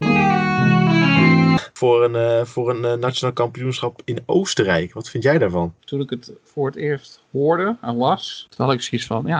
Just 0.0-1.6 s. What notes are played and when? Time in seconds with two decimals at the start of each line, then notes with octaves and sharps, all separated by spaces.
0.01 D#3 G3 A#3 G#4
0.16 G4
0.30 F#4
0.58 C3 E3 G#3
0.87 E4
1.01 C#4
1.16 G#2 E3 A3 C4 D4 F#4